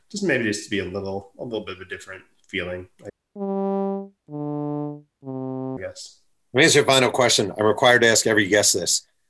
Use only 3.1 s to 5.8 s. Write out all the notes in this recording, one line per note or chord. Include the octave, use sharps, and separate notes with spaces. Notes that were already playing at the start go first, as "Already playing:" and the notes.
G3
D3
C3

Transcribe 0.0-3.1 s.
Just maybe just to be a little, a little bit of a different feeling, I